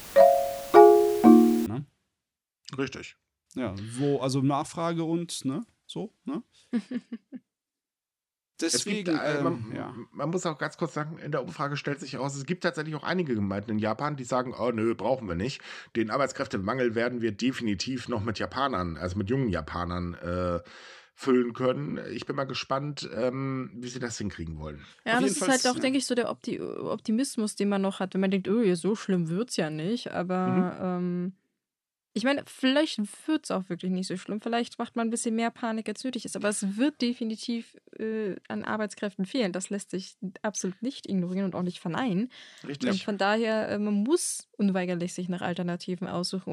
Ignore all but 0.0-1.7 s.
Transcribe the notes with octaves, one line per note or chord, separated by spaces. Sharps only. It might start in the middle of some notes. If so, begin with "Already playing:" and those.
C#5 E5 F5
F4 G#4 F5 G#5
A#3 D#4 F4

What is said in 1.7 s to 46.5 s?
Ne? Richtig. Ja, wo, also Nachfrage und, ne, so, ne? Deswegen, gibt, äh, man, ähm, ja. man, muss auch ganz kurz sagen, in der Umfrage stellt sich heraus, es gibt tatsächlich auch einige Gemeinden in Japan, die sagen, oh nö, brauchen wir nicht. Den Arbeitskräftemangel werden wir definitiv noch mit Japanern, also mit jungen Japanern äh, füllen können. Ich bin mal gespannt, ähm, wie sie das hinkriegen wollen. Ja, das ist halt auch, denke ich, so der Opti Optimismus, den man noch hat, wenn man denkt, oh, so schlimm wird's ja nicht, aber mhm. ähm ich meine, vielleicht wird es auch wirklich nicht so schlimm. Vielleicht macht man ein bisschen mehr Panik, als nötig ist. Aber es wird definitiv äh, an Arbeitskräften fehlen. Das lässt sich absolut nicht ignorieren und auch nicht verneinen. Richtig. Und von daher, äh, man muss unweigerlich sich nach Alternativen aussuchen.